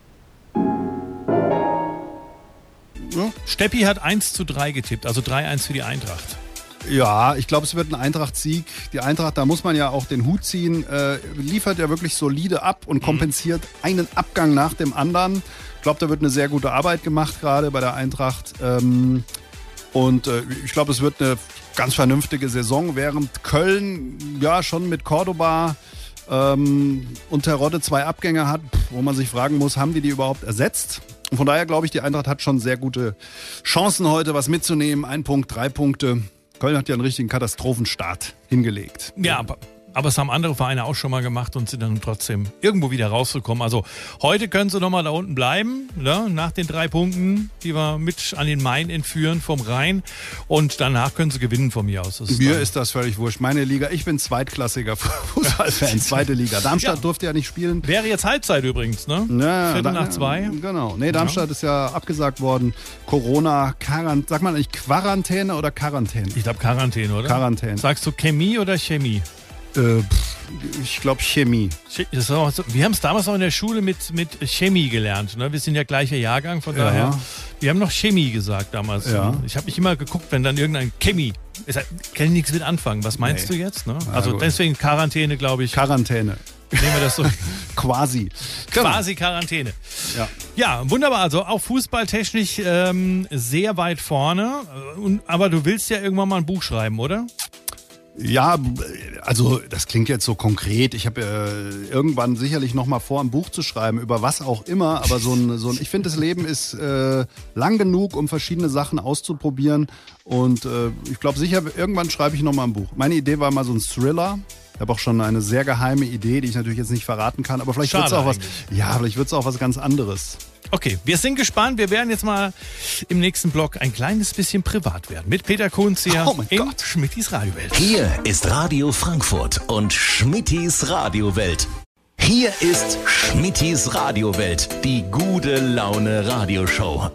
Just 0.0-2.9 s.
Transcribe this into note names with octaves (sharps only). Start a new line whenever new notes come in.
F#2 C3 G#5
A1 F4 D5 F5
D#4 C#5 G#5 A#5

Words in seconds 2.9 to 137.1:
ja. Steppi hat 1 zu 3 getippt, also 3-1 für die Eintracht. Ja, ich glaube, es wird ein Eintracht-Sieg. Die Eintracht, da muss man ja auch den Hut ziehen, äh, liefert ja wirklich solide ab und mhm. kompensiert mhm. einen Abgang nach dem anderen. Ich glaube, da wird eine sehr gute Arbeit gemacht, gerade bei der Eintracht. Ähm, und äh, ich glaube, es wird eine ganz vernünftige Saison, während Köln ja schon mit Cordoba ähm, und Terodde zwei Abgänge hat, wo man sich fragen muss, haben die die überhaupt ersetzt? Und von daher glaube ich, die Eintracht hat schon sehr gute Chancen heute, was mitzunehmen. Ein Punkt, drei Punkte. Köln hat ja einen richtigen Katastrophenstart hingelegt. Ja, aber es haben andere Vereine auch schon mal gemacht und sind dann trotzdem irgendwo wieder rausgekommen. Also heute können sie nochmal da unten bleiben, ne? nach den drei Punkten, die wir mit an den Main entführen vom Rhein. Und danach können sie gewinnen von mir aus. Ist mir ist das völlig wurscht. Meine Liga, ich bin zweitklassiger Fußballfan, zweite Liga. Darmstadt ja. durfte ja nicht spielen. Wäre jetzt Halbzeit übrigens, ne? Ja, Viertel nach zwei. Genau. Nee, Darmstadt ja. ist ja abgesagt worden. Corona, Quarantäne. Sag mal nicht Quarantäne oder Quarantäne? Ich glaube Quarantäne, oder? Quarantäne. Sagst du Chemie oder Chemie? Äh, ich glaube Chemie. So, wir haben es damals auch in der Schule mit, mit Chemie gelernt. Ne? Wir sind ja gleicher Jahrgang, von ja. daher. Wir haben noch Chemie gesagt damals. Ja. Ich habe mich immer geguckt, wenn dann irgendein Chemie. Ich kann nichts mit anfangen. Was meinst nee. du jetzt? Ne? Also deswegen Quarantäne, glaube ich. Quarantäne. Nehmen wir das so. Quasi. Quasi Quarantäne. Ja. ja, wunderbar. Also auch fußballtechnisch ähm, sehr weit vorne. Und, aber du willst ja irgendwann mal ein Buch schreiben, oder? Ja, also das klingt jetzt so konkret. Ich habe äh, irgendwann sicherlich noch mal vor, ein Buch zu schreiben über was auch immer. Aber so ein, so ein ich finde, das Leben ist äh, lang genug, um verschiedene Sachen auszuprobieren. Und äh, ich glaube sicher, irgendwann schreibe ich noch mal ein Buch. Meine Idee war mal so ein Thriller. Ich habe auch schon eine sehr geheime Idee, die ich natürlich jetzt nicht verraten kann. Aber vielleicht wird es auch was. Ja, vielleicht wird es auch was ganz anderes. Okay, wir sind gespannt. Wir werden jetzt mal im nächsten Blog ein kleines bisschen privat werden. Mit Peter Kunz hier Oh in Gott. Schmittis Radiowelt. Hier ist Radio Frankfurt und Schmittis Radiowelt. Hier ist Schmittis Radiowelt, die gute Laune Radioshow.